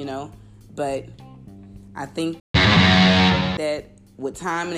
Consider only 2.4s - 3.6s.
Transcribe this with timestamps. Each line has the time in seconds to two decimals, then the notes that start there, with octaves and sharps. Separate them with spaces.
2.55 F#2
2.66 G#2
2.77 F#2